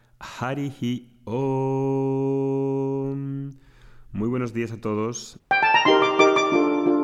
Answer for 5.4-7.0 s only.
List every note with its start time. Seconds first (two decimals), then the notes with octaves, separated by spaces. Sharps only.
5.51 G5
5.63 A5
5.74 A#5
5.85 D#4 G4 A#4 C6
6.02 D6
6.19 D#4 G4 A#4 D6
6.36 D6
6.52 D4 F4 A4
6.86 D4 F4 A4